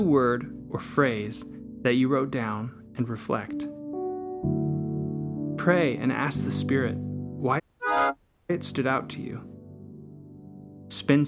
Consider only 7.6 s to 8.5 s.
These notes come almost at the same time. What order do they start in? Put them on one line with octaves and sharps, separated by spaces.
B4 G#4 D#4 F5 C#4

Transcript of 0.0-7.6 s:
word or phrase that you wrote down and reflect. Pray and ask the Spirit why